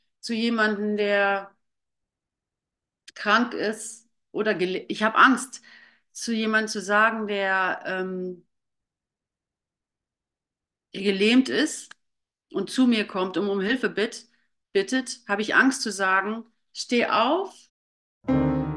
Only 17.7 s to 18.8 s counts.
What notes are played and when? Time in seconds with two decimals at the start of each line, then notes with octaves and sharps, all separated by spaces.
18.28 D2 D3 D#3 C4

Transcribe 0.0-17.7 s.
zu jemandem, der krank ist oder ich habe Angst, zu jemandem zu sagen, der ähm, gelähmt ist und zu mir kommt und um Hilfe bitt, bittet, habe ich Angst zu sagen, steh auf,